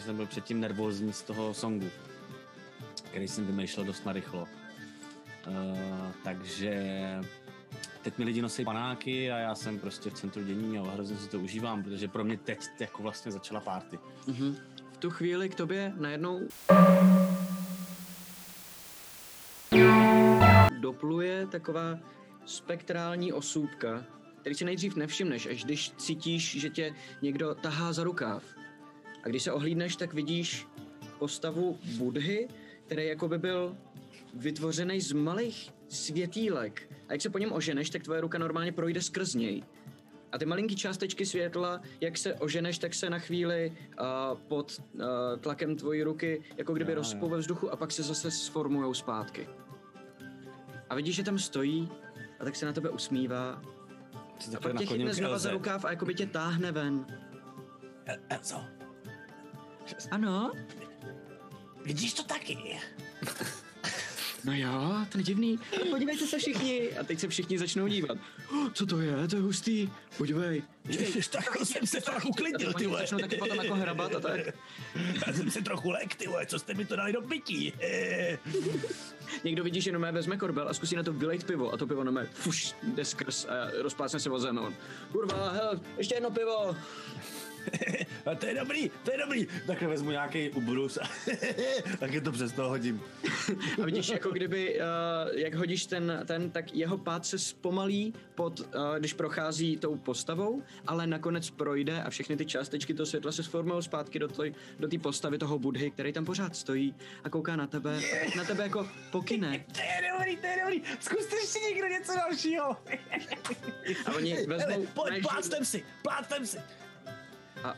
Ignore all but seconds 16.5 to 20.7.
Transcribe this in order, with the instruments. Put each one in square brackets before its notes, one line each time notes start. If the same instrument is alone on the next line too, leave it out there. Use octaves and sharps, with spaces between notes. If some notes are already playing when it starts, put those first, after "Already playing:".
[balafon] F3 F#3 C#5
[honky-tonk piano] B1 F#3 D7 [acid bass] A3
[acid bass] G2 [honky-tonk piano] E5 A5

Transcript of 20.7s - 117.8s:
dopluje taková spektrální osůbka, který si nejdřív nevšimneš, až když cítíš, že tě někdo tahá za rukáv. A když se ohlídneš, tak vidíš postavu Budhy, který jako by byl vytvořený z malých světílek. A jak se po něm oženeš, tak tvoje ruka normálně projde skrz něj. A ty malinký částečky světla, jak se oženeš, tak se na chvíli uh, pod uh, tlakem tvojí ruky, jako kdyby rozpou ve vzduchu a pak se zase sformujou zpátky. A vidíš, že tam stojí a tak se na tebe usmívá. Se A pak tě chytne znova za rukáv a jako by tě táhne ven. Elzo, Ano? vidíš to taky? No jo, to je divný. Podívejte se všichni. A teď se všichni začnou dívat. Oh, co to je? To je hustý. Podívej. tak jsem se trochu uklidnil, ty vole. začnou taky potom jako hrabat a tak. Já jsem se trochu lek, ty vole, co jste mi to dali do pití? Někdo vidí, že nomé vezme korbel a zkusí na to vylejt pivo a to pivo nomé fuš, jde skrz a rozplácne se vozem. a on, Kurva, hele, ještě jedno pivo. A to je dobrý, to je dobrý. Takhle vezmu nějaký ubrus a tak je to přes toho hodím. A vidíš, jako kdyby, uh, jak hodíš ten, ten, tak jeho pád se zpomalí, pod, uh, když prochází tou postavou, ale nakonec projde a všechny ty částečky toho světla se sformují zpátky do té do postavy toho Budhy, který tam pořád stojí a kouká na tebe, teď na tebe jako pokyne. To je dobrý, to je dobrý. Zkuste ještě někdo něco dalšího. A oni vezmou... Hele, pojď, plácnem si, plácnem si. A